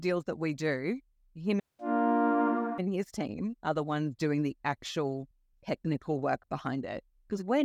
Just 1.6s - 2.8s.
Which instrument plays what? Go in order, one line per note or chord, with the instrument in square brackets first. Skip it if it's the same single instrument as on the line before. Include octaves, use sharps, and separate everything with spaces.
[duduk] A#3 [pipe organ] D4 F4